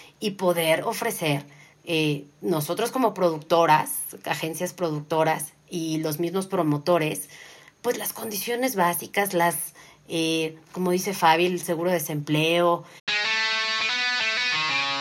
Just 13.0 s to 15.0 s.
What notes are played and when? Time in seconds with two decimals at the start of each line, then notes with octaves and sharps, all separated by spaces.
13.08 G#3
13.24 A3
13.81 A3
13.89 B3
14.21 A3
14.37 B3
14.52 D#3
14.69 C#3